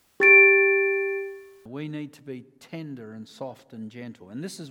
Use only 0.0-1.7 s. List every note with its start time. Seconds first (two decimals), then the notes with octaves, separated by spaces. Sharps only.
0.20 G4 A6 D7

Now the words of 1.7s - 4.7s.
we need to be tender and soft and gentle. And this is